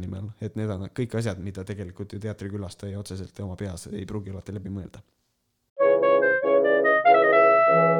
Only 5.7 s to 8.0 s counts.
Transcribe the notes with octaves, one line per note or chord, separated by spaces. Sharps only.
C#2 C#3 E3 C#5
C#5
C5
C#2 C#3 E3 C#5
D5
D#5
C#2 C#3 E3 F5
E5
D#5
E5
C#2 C#3 E3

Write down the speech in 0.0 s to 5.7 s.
nimel, et need on kõik asjad, mida tegelikult ju teatrikülastaja otseselt oma peas ei pruugi alati läbi mõelda.